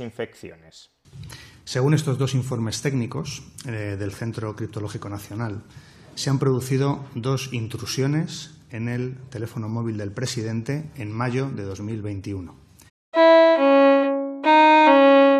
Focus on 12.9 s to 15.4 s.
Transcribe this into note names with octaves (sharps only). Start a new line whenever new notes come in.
E4
C#4
D#4
C#4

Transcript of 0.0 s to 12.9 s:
infecciones? Según estos dos informes técnicos eh, del Centro Criptológico Nacional, se han producido dos intrusiones en el teléfono móvil del presidente en mayo de 2021